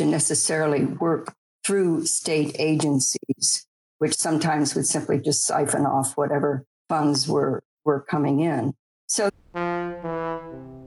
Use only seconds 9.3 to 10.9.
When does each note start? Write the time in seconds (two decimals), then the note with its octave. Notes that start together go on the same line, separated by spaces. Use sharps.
9.55 F3
10.03 E3
10.51 C3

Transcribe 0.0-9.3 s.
to necessarily work through state agencies, which sometimes would simply just siphon off whatever funds were, were coming in. So